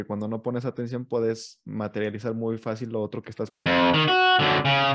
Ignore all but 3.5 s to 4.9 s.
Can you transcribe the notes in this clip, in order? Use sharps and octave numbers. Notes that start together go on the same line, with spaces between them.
F2
D#3
F#4
F#2 D3
C#3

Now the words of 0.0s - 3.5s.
cuando no pones atención puedes materializar muy fácil lo otro que estás